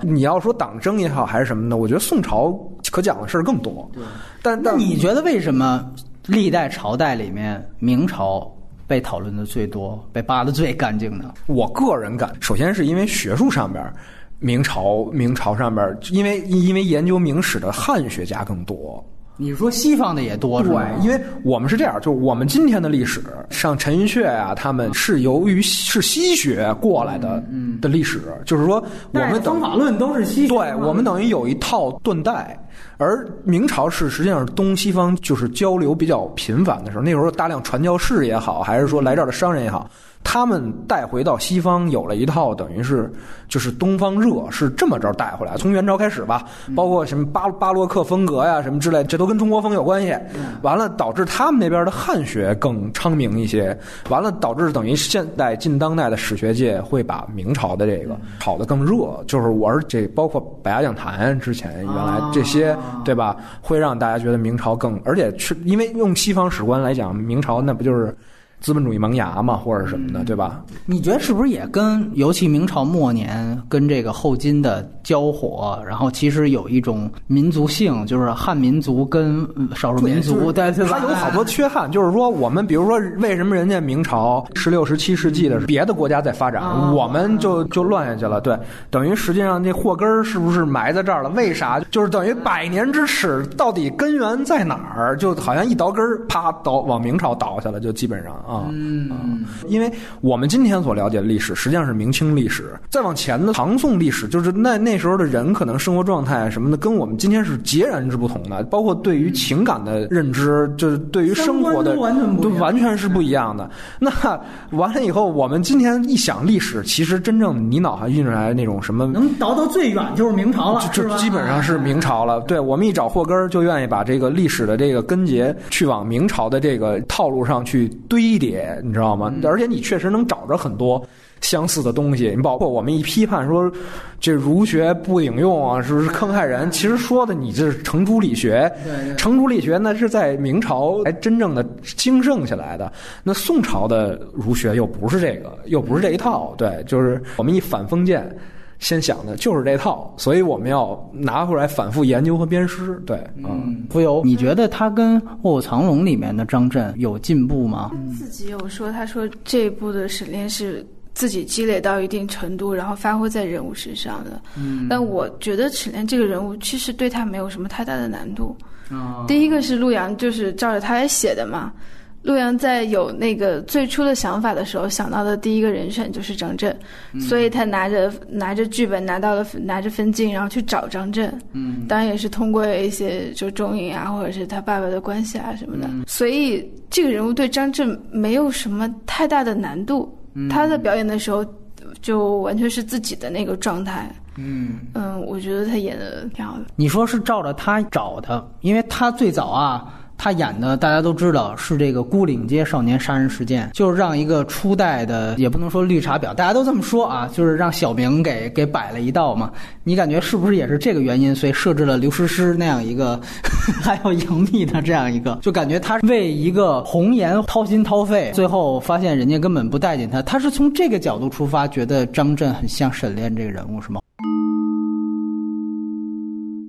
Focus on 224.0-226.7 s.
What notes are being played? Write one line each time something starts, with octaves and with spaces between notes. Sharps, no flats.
A3 D#4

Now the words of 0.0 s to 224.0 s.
你要说党争也好还是什么的，我觉得宋朝可讲的事儿更多。对，但那你觉得为什么历代朝代里面明朝？被讨论的最多，被扒的最干净的。我个人感，首先是因为学术上边，明朝明朝上边，因为因为研究明史的汉学家更多。你说西方的也多是吧？因为我们是这样，就是我们今天的历史，像陈寅恪啊，他们是由于是西学过来的，嗯的历史，就是说我们等方法论都是西对我们等于有一套断代，而明朝是实际上是东西方就是交流比较频繁的时候，那时候大量传教士也好，还是说来这儿的商人也好。他们带回到西方有了一套，等于是就是东方热是这么着带回来。从元朝开始吧，包括什么巴巴洛克风格呀，什么之类，这都跟中国风有关系。完了，导致他们那边的汉学更昌明一些。完了，导致等于现代近当代的史学界会把明朝的这个炒得更热。就是我是这包括百家讲坛之前原来这些对吧，会让大家觉得明朝更，而且是因为用西方史观来讲，明朝那不就是。资本主义萌芽嘛，或者什么的，对吧？你觉得是不是也跟尤其明朝末年跟这个后金的交火，然后其实有一种民族性，就是汉民族跟少数民族，对对它有好多缺憾。就是说，我们比如说，为什么人家明朝十六、十七世纪的别的国家在发展，我们就就乱下去了？对，等于实际上那祸根儿是不是埋在这儿了？为啥？就是等于百年之耻到底根源在哪儿？就好像一刀根儿，啪倒往明朝倒下了，就基本上。啊，嗯，因为我们今天所了解的历史，实际上是明清历史。再往前的唐宋历史，就是那那时候的人可能生活状态什么的，跟我们今天是截然之不同的。包括对于情感的认知，就是对于生活的，都完全是不一样的。那完了以后，我们今天一想历史，其实真正你脑海运出来那种什么，能倒到最远就是明朝了，就基本上是明朝了。对我们一找祸根儿，就愿意把这个历史的这个根结去往明朝的这个套路上去堆。点你知道吗？而且你确实能找着很多相似的东西。你包括我们一批判说这儒学不顶用啊，是不是坑害人？其实说的你这是程朱理学，程朱理学那是在明朝才真正的兴盛起来的。那宋朝的儒学又不是这个，又不是这一套。对，就是我们一反封建。先想的就是这套，所以我们要拿回来反复研究和鞭尸。对，嗯，浮游，你觉得他跟《卧虎藏龙》里面的张震有进步吗？自己有说，他说这一部的沈炼是自己积累到一定程度，然后发挥在人物身上的。嗯，但我觉得沈炼这个人物其实对他没有什么太大的难度。哦，第一个是陆阳，就是照着他来写的嘛。陆阳在有那个最初的想法的时候，想到的第一个人选就是张震，所以他拿着拿着剧本，拿到了拿着分镜，然后去找张震。嗯，当然也是通过一些就中影啊，或者是他爸爸的关系啊什么的。所以这个人物对张震没有什么太大的难度。他在表演的时候，就完全是自己的那个状态。嗯嗯，我觉得他演的挺好的。你说是照着他找的，因为他最早啊。他演的大家都知道是这个孤岭街少年杀人事件，就是让一个初代的也不能说绿茶婊，大家都这么说啊，就是让小明给给摆了一道嘛。你感觉是不是也是这个原因，所以设置了刘诗诗那样一个还要杨幂的这样一个，就感觉他为一个红颜掏心掏肺，最后发现人家根本不待见他，他是从这个角度出发，觉得张震很像沈炼这个人物是吗？